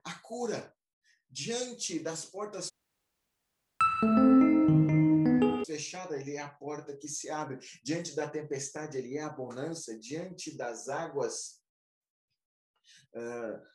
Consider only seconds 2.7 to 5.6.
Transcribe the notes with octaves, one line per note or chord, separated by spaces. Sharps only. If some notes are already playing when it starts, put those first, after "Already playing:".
E6
A3
C4
D#4
D#3
D#4
B3
G#4